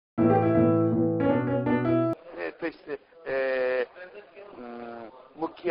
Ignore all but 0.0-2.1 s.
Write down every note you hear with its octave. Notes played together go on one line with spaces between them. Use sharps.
A2 E3 E4
G4
E4
A2 E3 E4
A2 E3
C#4
B2 D4
C#4
B2 D4
E4